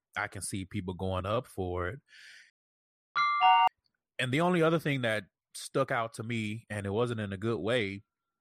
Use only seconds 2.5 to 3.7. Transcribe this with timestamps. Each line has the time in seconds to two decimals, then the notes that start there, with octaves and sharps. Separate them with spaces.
3.16 D6 F6 C7
3.42 F#5 A#5 F7